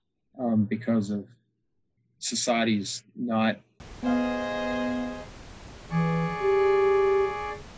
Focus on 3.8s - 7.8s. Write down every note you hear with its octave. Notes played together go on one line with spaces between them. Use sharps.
B3 G#4 C5 D#5 F5
E3 G#4 D5 C#6
G4